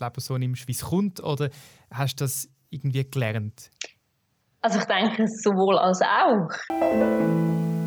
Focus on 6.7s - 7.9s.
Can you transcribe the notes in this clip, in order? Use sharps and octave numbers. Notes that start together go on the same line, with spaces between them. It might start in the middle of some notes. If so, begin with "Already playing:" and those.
Already playing: E4 E5 G5
C5 E5
A3
B4 D5
E3
E3